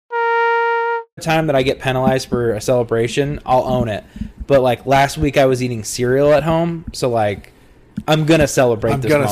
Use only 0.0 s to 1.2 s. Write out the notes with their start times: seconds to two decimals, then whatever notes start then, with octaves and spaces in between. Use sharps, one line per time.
0.13 A#4